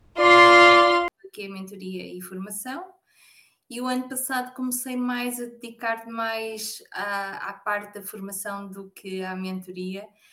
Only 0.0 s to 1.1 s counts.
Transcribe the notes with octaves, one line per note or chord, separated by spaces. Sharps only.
F4 D5 C6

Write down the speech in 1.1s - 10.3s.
que é a mentoria e formação, e o ano passado comecei mais a dedicar mais à, à parte da formação do que à mentoria,